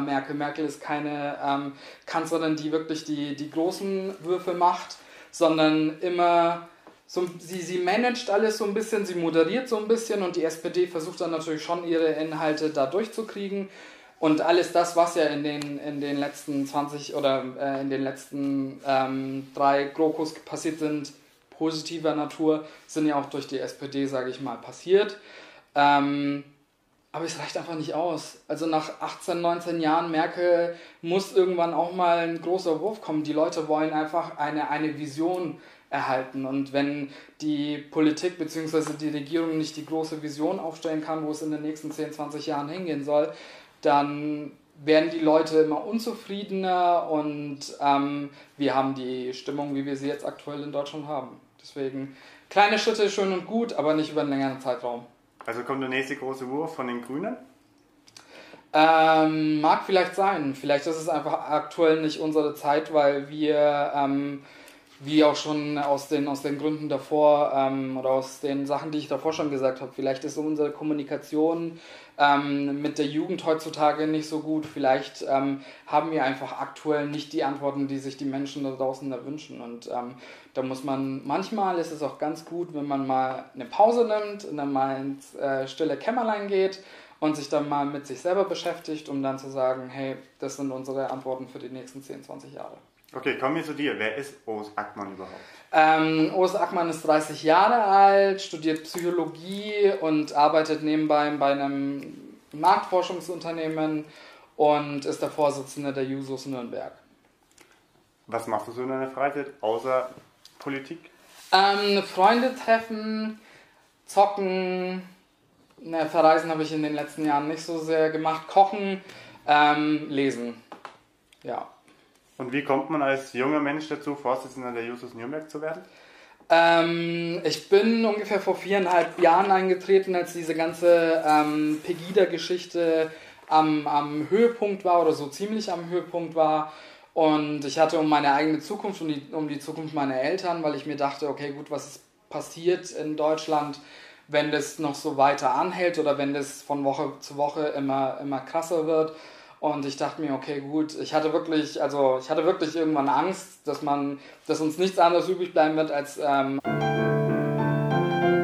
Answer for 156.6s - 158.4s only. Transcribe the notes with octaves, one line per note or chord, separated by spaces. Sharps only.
D3 A3 E4 F5
G5
D3 A3 E4
D3 A3 E4
D3 A3 E4 A5
F3 C4 F4 G5
G5
F3 C4 F4 F5